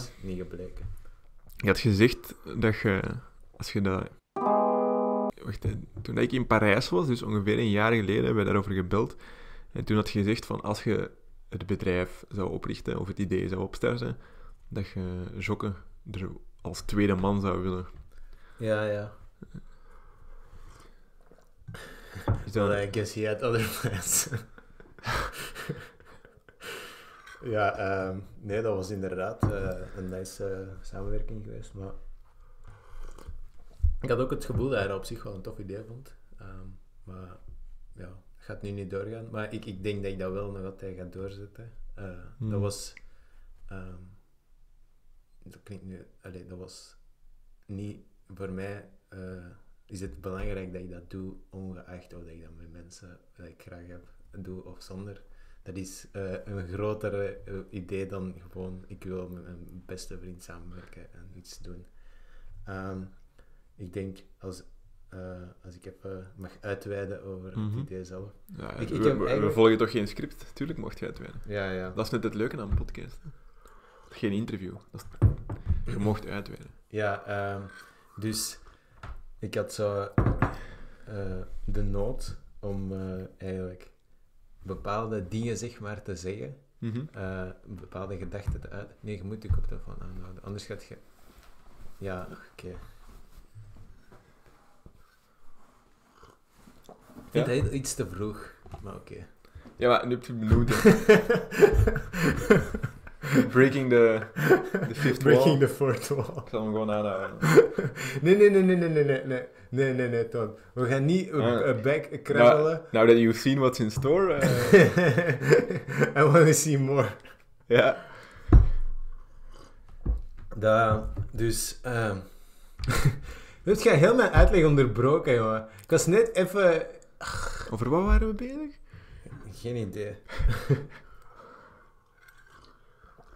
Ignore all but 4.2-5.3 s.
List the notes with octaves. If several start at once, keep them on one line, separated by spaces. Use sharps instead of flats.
G#3 B3 G4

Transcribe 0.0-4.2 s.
is niet gebleken. Je had gezegd dat je, als je dat...